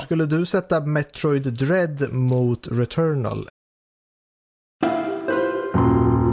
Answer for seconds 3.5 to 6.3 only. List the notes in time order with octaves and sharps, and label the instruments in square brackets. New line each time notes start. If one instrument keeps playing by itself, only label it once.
[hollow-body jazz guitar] E4 E5 F5
[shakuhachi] G4
[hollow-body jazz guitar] F4 B4 C5
[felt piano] D#1 [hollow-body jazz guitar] F#2 C6 [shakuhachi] F4